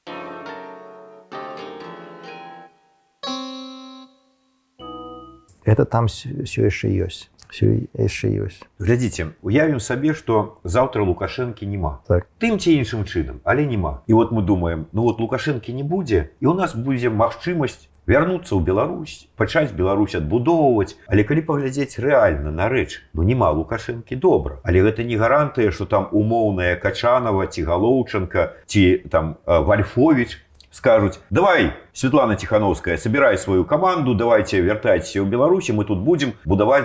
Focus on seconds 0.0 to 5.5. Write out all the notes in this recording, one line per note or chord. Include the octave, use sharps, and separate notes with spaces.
G2 C#3 F3 A3 D#4
F#3 A#4 A5
D2 C3 G4 A4 D#5
F#2 C#4 D#4
E2 F3 E5
C4 A#4 G#5
C4 C#5
B1 B3 D#4 E4 D#6 F#7